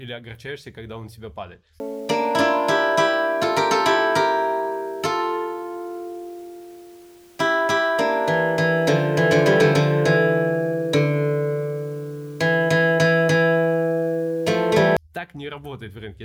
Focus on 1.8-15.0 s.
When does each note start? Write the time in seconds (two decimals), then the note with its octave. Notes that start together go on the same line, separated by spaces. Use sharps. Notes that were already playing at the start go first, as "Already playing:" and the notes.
Already playing: A3 C#4
2.09 A#3 D4
2.35 D4 E4 F4
2.68 E4 G4
2.97 E4 G4
3.42 F4 A4
3.56 G4 A#4
3.71 F4 A4
3.86 E4 G4
4.15 G4 A#4
5.03 F4 A4
7.39 E4 G4
7.69 E4 G4
7.99 A#3 D4
8.28 E3
8.58 E3
8.87 D3 F3
9.17 E3
9.31 D3 F3
9.46 E3 G3
9.60 D3 F3
9.75 D3 F3
10.05 E3
10.93 D3
12.40 E3
12.70 E3
13.00 E3
13.29 E3
14.46 F3 A3
14.72 E3 G3 A3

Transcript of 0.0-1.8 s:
или огорчаешься, когда он у тебя падает.